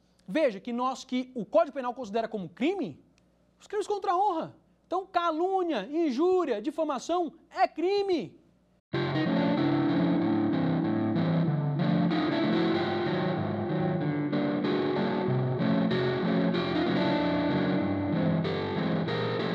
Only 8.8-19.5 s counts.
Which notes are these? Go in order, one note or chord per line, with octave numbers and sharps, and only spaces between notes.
C#3 F4 G4
D#4
F3 A3 C#4
D4
C#3 D4 E4
F3 A3 C#4
A2
E3 G3 C4
A2
E3 G3 C4
D3
F3 A3 D4
D3 D#4 F4
D4 E4
F3 A3 D4
E4 F#4
G#2 F4 G4
D#3 F#3
G#2
D#3 F#3
D3
G3 A#3 D4
D3 F#4 G#4
G3 A#3 D4
C3
F3 A3 C#4
C3 F#4 G#4
F3 A3 C#4
F2 F4 G4
D#4 F4
C#3 F#3 A#3
D4 E4
F2
C#3 F#3 A#3
G2
E3 G#3 C4
G2 G4 A4
E3 G#3 C4
A#2 G#4 A#4
F3 A#3 G4 A4